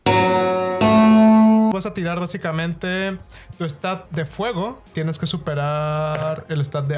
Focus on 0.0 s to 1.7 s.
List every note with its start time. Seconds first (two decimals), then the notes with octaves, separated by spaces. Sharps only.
0.06 F#3
0.81 A3